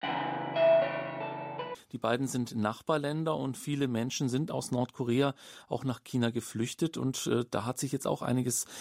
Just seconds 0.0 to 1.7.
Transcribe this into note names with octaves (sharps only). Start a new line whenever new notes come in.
F#2 C#3 E3 F#5
E5
C#5
A4
B4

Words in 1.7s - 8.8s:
Die beiden sind Nachbarländer und viele Menschen sind aus Nordkorea auch nach China geflüchtet. Und äh, da hat sich jetzt auch einiges